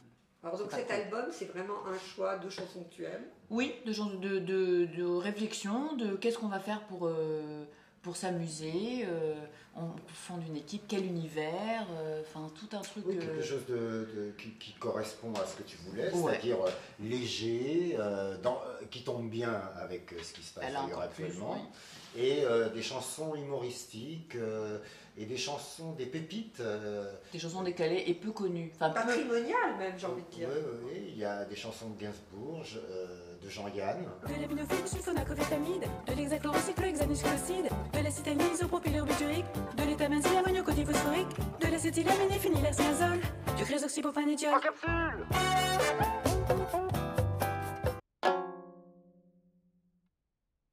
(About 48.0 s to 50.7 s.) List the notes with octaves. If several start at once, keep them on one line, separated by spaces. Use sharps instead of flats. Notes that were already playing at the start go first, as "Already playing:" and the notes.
F3 F#3 C#4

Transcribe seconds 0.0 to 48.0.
Alors donc cet cool. album, c'est vraiment un choix de chansons que tu aimes? Oui, de, de, de, de réflexion, de qu'est-ce qu'on va faire pour, euh, pour s'amuser. euh, on fonde une équipe, quel univers, euh, enfin tout un truc. Oui, euh, quelque chose de, de- qui, qui correspond à ce que tu voulais, Ouais. c'est-à-dire euh, léger, euh, dans- euh, qui tombe bien avec euh, ce qui se passe d'ailleurs encore plus, actuellement, oui. et euh, des chansons humoristiques, euh, et des chansons, des pépites. euh, Des chansons décalées et peu connues. Enfin, peu- Patrimonial même, j'ai envie de dire. oui, oui, oui, il y a des chansons de Gainsbourg, je- euh, de Jean-Yann. De la vinophylle sulfonacrofétamide, de de l'acétylène isopropyl buturique, de l'étamazine de l'acétylamine et phénylaximazole, du chrysoxypophanédiol.